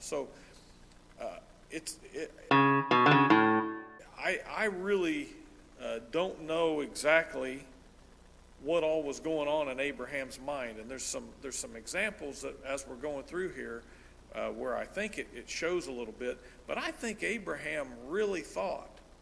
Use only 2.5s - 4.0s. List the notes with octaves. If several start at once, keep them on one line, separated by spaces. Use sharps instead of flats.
C#3
B2
D3
C#3
A2